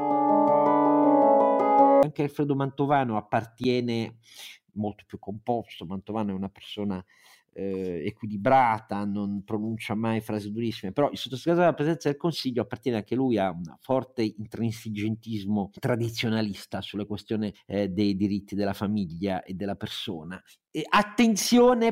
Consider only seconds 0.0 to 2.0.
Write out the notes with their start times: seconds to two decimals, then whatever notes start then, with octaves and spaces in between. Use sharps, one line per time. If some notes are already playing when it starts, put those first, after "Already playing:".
Already playing: D3 G#4
0.10 D4
0.29 G#3
0.47 D3
0.66 B4
0.85 G#4
1.03 C#4
1.22 A3
1.40 B4
1.59 G#4
1.78 C#4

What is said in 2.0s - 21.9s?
anche Alfredo Mantovano appartiene molto più composto, Mantovano è una persona eh, equilibrata, non pronuncia mai frasi durissime, però il sottosegretario della presenza del Consiglio appartiene anche lui a un forte intransigentismo tradizionalista sulle questioni eh, dei diritti della famiglia e della persona. E attenzione